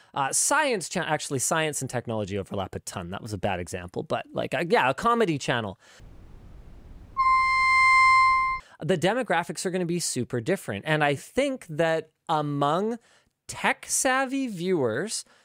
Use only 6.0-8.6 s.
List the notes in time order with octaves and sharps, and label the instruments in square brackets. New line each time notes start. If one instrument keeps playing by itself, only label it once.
[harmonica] C6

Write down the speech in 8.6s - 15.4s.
The demographics are going to be super different, and I think that among tech savvy viewers,